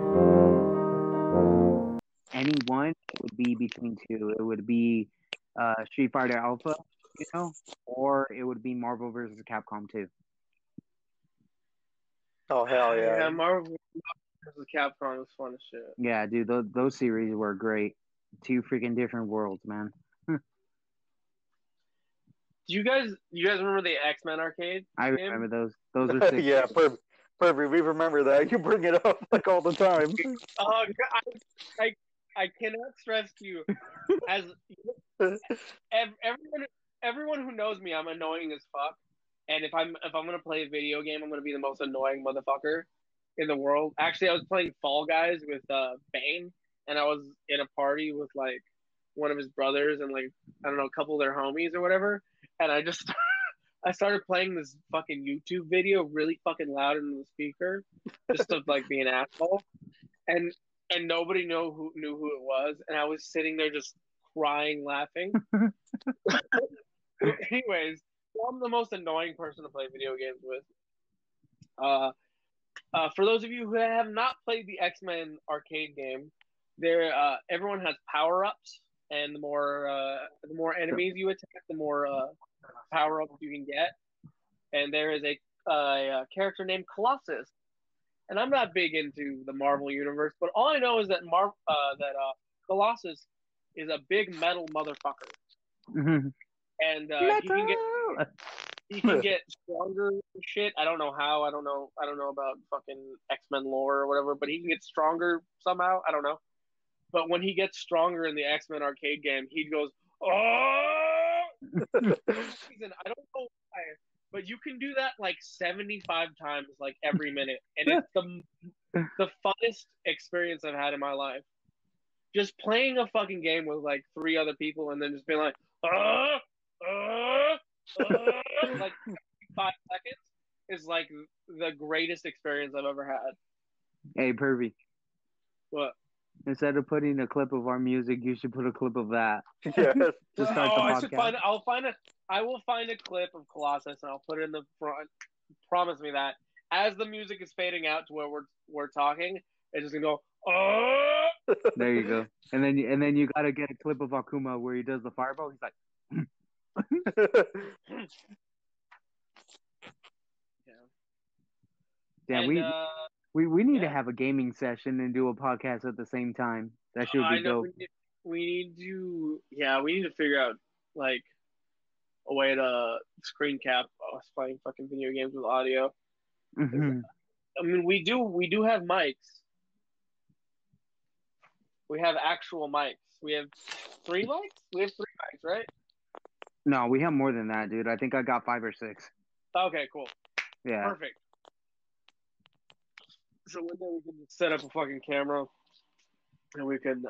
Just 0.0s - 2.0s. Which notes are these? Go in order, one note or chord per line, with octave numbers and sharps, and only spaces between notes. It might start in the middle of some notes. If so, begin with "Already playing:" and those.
Already playing: D#3 G3
F2 C4
G3
D#3
D#4
D#3
D#4
F2 A#3
A#2
A#3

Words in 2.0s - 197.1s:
any one, it would be between two. It would be uh Street Fighter Alpha, you know, or it would be Marvel versus Capcom 2. Oh hell yeah. yeah! Marvel versus Capcom was fun as shit. Yeah, dude, those those series were great. Two freaking different worlds, man. Do you guys you guys remember the X Men arcade? I Game? remember those. Those are sick. yeah, perfect. Perfect. We remember that. You bring it up like all the time. Oh, I, I I cannot stress to you as ev- everyone everyone who knows me, I'm annoying as fuck. And if I'm if I'm gonna play a video game, I'm gonna be the most annoying motherfucker in the world. Actually, I was playing Fall Guys with uh, Bane, and I was in a party with like one of his brothers and like I don't know a couple of their homies or whatever. And I just I started playing this fucking YouTube video really fucking loud into the speaker, just to like be an asshole. And and nobody knew who knew who it was, and I was sitting there just crying, laughing. Anyways, I'm the most annoying person to play video games with. Uh, uh, for those of you who have not played the X Men arcade game, there uh, everyone has power ups, and the more uh, the more enemies you attack, the more uh, power ups you can get. And there is a, a character named Colossus, and I'm not big into the Marvel universe, but all I know is that Mar- uh, that uh, Colossus is a big metal motherfucker, Mhm. and uh, he can get! he can get stronger shit. I don't know how. I don't know. I don't know about fucking X Men lore or whatever. But he can get stronger somehow. I don't know. But when he gets stronger in the X Men arcade game, he goes, "Oh!" Reason I don't know why, but you can do that like seventy five times, like every minute, and it's the the funnest experience I've had in my life. Just playing a fucking game with like three other people, and then just being like, "Uh, uh." Like five seconds is like the greatest experience I've ever had. Hey, Pervy. What? Instead of putting a clip of our music, you should put a clip of that. yes. To start oh, the I should podcast. find. I'll find a. I will find a clip of Colossus and I'll put it in the front. Promise me that as the music is fading out to where we're we're talking, it's just gonna go. Oh, There you go. And then and then you gotta get a clip of Akuma where he does the fireball. He's like, "Damn, and, we, uh, we we need to have a gaming session and do a podcast at the same time. That should be dope." we need, we need to. Yeah, we need to figure out like a way to screen cap us playing fucking video games with audio. Mhm. I mean, we do we do have mics. We have actual mics. We have three mics. We have three mics, right? No, we have more than that, dude. I think I got five or six. Okay, cool, Yeah. perfect. So one day we can just set up a fucking camera, and we can.